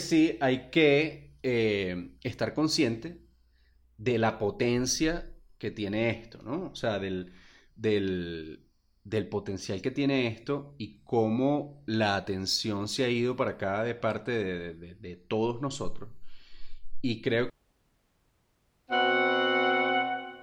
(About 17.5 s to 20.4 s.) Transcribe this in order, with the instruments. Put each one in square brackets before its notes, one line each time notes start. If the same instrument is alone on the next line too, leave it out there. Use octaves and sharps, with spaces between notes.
[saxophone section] B2 C4 F#5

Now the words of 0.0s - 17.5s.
sí hay que eh, estar consciente de la potencia que tiene esto, ¿no? O sea, del, del, del potencial que tiene esto y cómo la atención se ha ido para acá de parte de, todos nosotros. Y creo